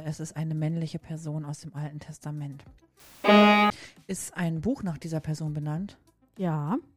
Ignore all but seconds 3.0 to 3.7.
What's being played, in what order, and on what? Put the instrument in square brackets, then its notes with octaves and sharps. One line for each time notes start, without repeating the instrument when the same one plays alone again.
[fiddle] G#3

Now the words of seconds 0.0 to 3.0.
Es ist eine männliche Person aus dem Alten Testament.